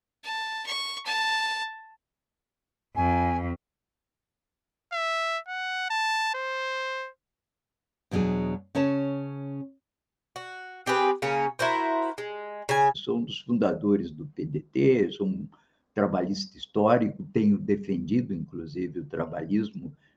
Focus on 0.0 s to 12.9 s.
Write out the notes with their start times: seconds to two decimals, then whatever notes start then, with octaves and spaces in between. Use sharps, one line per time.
0.24 A5
0.66 C#6
1.06 A5
2.96 F2 G#5
4.93 E5
5.48 F#5
5.90 A5
6.34 C5
8.11 E2 B2 F#3 D4 G#4
8.75 C#3 C#4 C#5 A5
10.36 F#4
10.86 C4 G4 G#4 B4
11.22 C#3 A#3 C#4
11.59 E4 F#4 A#4 C5
12.18 G#3
12.69 C#3 G#5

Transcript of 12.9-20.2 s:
sou um dos fundadores do PDT, sou um trabalhista histórico, tenho defendido, inclusive, o trabalhismo,